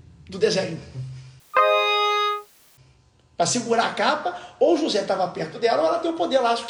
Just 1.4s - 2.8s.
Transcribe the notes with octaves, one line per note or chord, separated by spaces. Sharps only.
G#4 C5 D#5 D#6